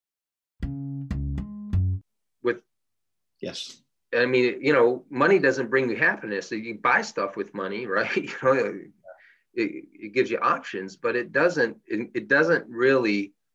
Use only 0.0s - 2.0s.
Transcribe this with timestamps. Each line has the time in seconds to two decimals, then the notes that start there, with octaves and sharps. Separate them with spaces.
0.63 C#3
1.11 C#2
1.38 G#3
1.73 F#2